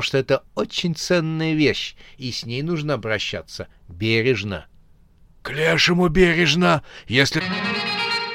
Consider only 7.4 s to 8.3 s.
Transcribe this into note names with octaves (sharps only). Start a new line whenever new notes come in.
F#3
G#3
A#3
G#4
G#4
A#4
A#4